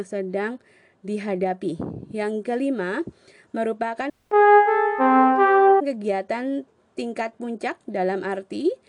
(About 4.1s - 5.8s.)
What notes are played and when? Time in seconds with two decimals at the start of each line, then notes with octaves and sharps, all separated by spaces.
4.32 G#4
4.67 A4
4.99 C4
5.38 G4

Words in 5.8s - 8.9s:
kegiatan tingkat puncak dalam arti